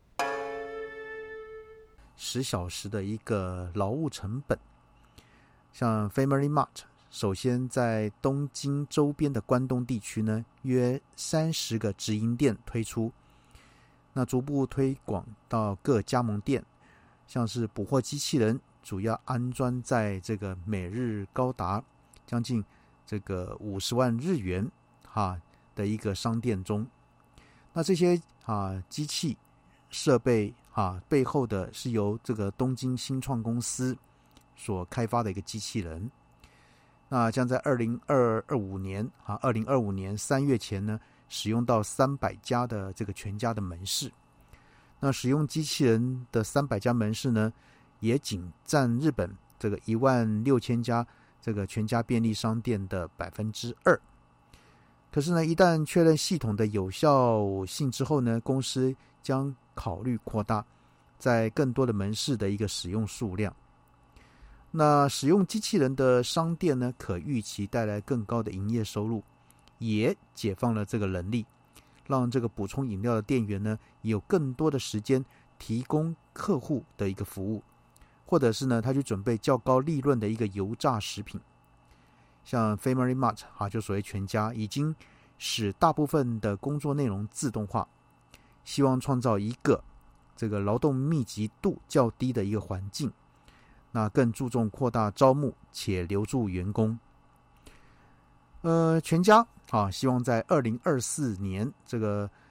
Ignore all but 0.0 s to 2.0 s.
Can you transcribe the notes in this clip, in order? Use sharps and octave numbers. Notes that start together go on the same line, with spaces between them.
C#3 A4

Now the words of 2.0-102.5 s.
十小时的一个劳务成本。像 Family Mart，首先在东京周边的关东地区呢，约三十个直营店推出，那逐步推广到各加盟店。像是捕获机器人，主要安装在这个每日高达将近这个五十万日元哈的一个商店中。那这些啊机器设备啊背后的是由这个东京新创公司。所开发的一个机器人，那将在二零二二五年啊，二零二五年三月前呢，使用到三百家的这个全家的门市。那使用机器人的三百家门市呢，也仅占日本这个一万六千家这个全家便利商店的百分之二。可是呢，一旦确认系统的有效性之后呢，公司将考虑扩大在更多的门市的一个使用数量。那使用机器人的商店呢，可预期带来更高的营业收入，也解放了这个人力，让这个补充饮料的店员呢，有更多的时间提供客户的一个服务，或者是呢，他去准备较高利润的一个油炸食品。像 Family Mart 啊，就所谓全家，已经 使大部分的工作内容自动化，希望创造一个这个劳动密集度较低的一个环境。那更注重扩大招募且留住员工。呃，全家啊，希望在二零二四年这个